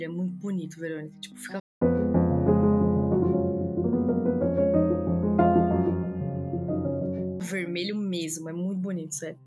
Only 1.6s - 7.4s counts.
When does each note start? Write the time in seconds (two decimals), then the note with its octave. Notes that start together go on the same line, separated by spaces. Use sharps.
1.81 F2 B3 B4
1.98 G#3
2.14 F2
2.30 C#3
2.46 F2 G#3 G#4
2.63 G#3
2.80 F2
2.96 C#3
3.11 F#2 F#3 F#4
3.22 F3 F4
3.27 G#3
3.33 C#4
3.44 F#2
3.61 F3
3.77 F#2 F3 F4
3.84 A#3 A#4
3.93 G#3 B3 B4
4.08 F#2 A#3 A#4
4.25 F3 B3 B4
4.41 F2 C#4 C#5
4.57 G#3 C#4 C#5
4.74 F2 D#4 D#5
4.90 F3
5.07 F2
5.23 G#3
5.38 F2 F4 F5
5.55 F3
5.71 F#2
5.87 F3
6.04 F#2
6.20 C#3
6.36 F#2
6.53 F3
6.68 F#2 D#4 D#5
6.84 C#3 C#4 C#5
7.01 F#2
7.17 F#3